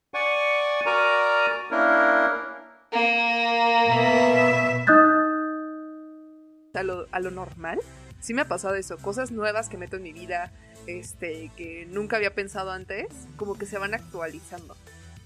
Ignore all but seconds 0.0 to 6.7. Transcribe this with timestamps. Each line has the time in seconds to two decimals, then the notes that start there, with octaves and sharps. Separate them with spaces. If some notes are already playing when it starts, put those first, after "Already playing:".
0.14 D5 F#5 G#5 C#6
0.86 F#4 A#4 D5 G#5 A#5
1.71 A#3 C#4 D4 E4 A#4
2.93 A#3
3.89 B2 E5
4.87 D#4 D#5 D#6 F#6 G6 A6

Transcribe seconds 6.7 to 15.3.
A lo, a lo normal. Sí me ha pasado eso, cosas nuevas que meto en mi vida, este, que nunca había pensado antes, como que se van actualizando.